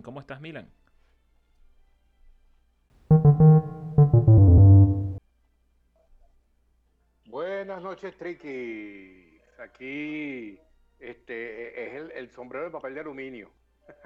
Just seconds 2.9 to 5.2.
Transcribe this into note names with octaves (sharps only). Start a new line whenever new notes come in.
D#3
D3
D#3
D3
A#2
A2
G2
F2
G2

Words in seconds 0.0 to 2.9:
¿Cómo estás, Milan?